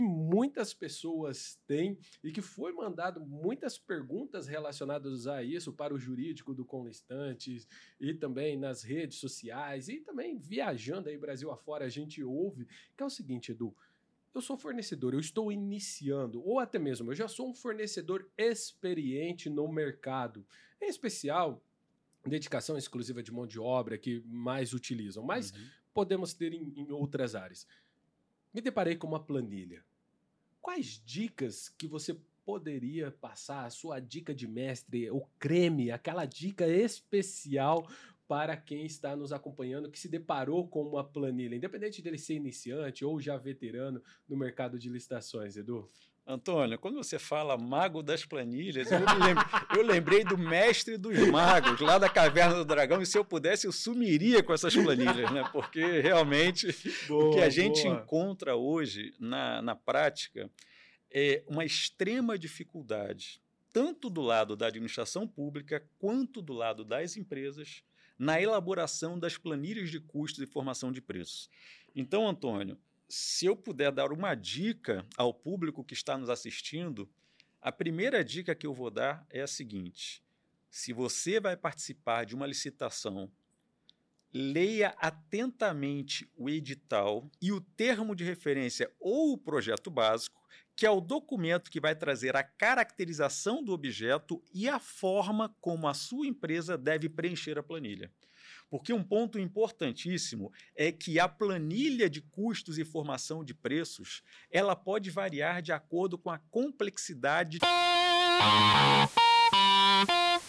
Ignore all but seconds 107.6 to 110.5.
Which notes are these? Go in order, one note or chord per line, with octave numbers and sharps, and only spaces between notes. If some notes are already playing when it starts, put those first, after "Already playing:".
F4
G#2
C#2
A#4
G3
F4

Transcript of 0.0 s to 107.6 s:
muitas pessoas têm e que foi mandado muitas perguntas relacionadas a isso para o jurídico do Com Listantes e também nas redes sociais e também viajando aí Brasil afora, a gente ouve, que é o seguinte, Edu eu sou fornecedor, eu estou iniciando, ou até mesmo eu já sou um fornecedor experiente no mercado, em especial dedicação exclusiva de mão de obra que mais utilizam, mas uhum. podemos ter em, em outras áreas. Me deparei com uma planilha. Quais dicas que você poderia passar, a sua dica de mestre, o creme, aquela dica especial para quem está nos acompanhando que se deparou com uma planilha, independente dele ser iniciante ou já veterano no mercado de licitações, Edu? Antônio, quando você fala mago das planilhas, eu, lembrei, eu lembrei do mestre dos magos, lá da Caverna do Dragão, e se eu pudesse, eu sumiria com essas planilhas, né? Porque realmente boa, o que a gente boa. encontra hoje na, na prática é uma extrema dificuldade, tanto do lado da administração pública quanto do lado das empresas, na elaboração das planilhas de custos e formação de preços. Então, Antônio, se eu puder dar uma dica ao público que está nos assistindo, a primeira dica que eu vou dar é a seguinte: se você vai participar de uma licitação, leia atentamente o edital e o termo de referência ou o projeto básico que é o documento que vai trazer a caracterização do objeto e a forma como a sua empresa deve preencher a planilha. Porque um ponto importantíssimo é que a planilha de custos e formação de preços, ela pode variar de acordo com a complexidade